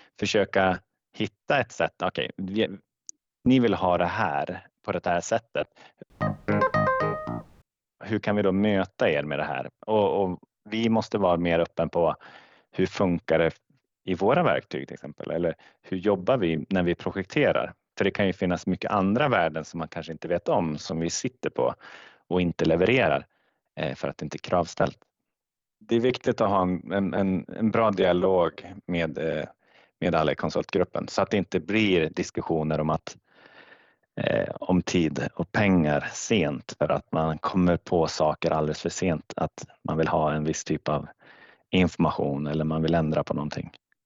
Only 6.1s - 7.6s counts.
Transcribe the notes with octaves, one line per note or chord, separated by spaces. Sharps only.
G#1 D#5
G#2 D#3 G#3
C5
G#1 D#5
C5
G#2 D#3 G#3 D#5
A#1